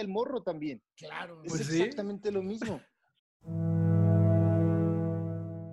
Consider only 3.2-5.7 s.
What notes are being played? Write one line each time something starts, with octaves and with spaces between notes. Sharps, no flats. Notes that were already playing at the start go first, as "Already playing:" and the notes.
G#2 E3